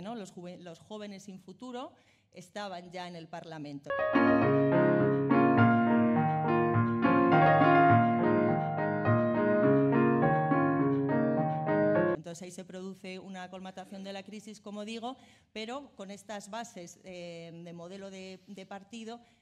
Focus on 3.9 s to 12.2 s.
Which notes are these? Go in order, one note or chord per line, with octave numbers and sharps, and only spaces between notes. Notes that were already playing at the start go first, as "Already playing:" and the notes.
Already playing: C#5
D#5
A#3 C#4 F4 D#5
D#5
C#3 D#5
F3 G#3 D#4
C#3
A#3 C#4 F4
A#2 F5
A#3 D#4
D#3
A#3 F4
A#2
F3 C#4 F4
D#3 F5
C#5
D#5
C#4 F4 F5
F5
A#2
F3 G#3 D#4
D#3
G#3 D#4
A#2 D#5
G#3 D#4
C#3
A#3 F4
D#3 C#5
C#4 F4
C#3
A#3 D#4
D#3
G#3 D#4
F3 C#5